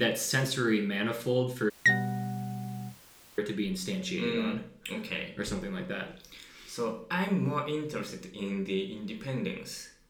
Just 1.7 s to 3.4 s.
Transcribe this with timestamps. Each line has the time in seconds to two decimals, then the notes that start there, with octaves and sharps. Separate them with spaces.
1.86 B2 G3 F#5 A#6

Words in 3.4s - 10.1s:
it to be instantiated hmm. on, Okay. or something like that. So I'm more interested in the independence